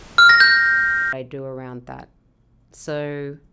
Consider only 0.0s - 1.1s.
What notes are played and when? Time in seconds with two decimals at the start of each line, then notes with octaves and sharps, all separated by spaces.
0.18 F6
0.29 A#6
0.40 G6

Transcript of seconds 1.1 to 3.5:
I do around that. So